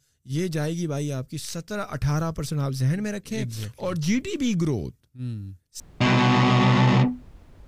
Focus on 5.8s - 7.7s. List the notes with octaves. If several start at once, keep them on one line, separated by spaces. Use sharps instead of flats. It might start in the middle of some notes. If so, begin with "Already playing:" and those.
C2 B2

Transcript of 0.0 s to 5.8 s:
یہ جائے گی بھائی آپ کی سترہ اٹھارہ پرسینٹ آپ ذہن میں رکھیں۔ اور جی ٹی پی گروتھ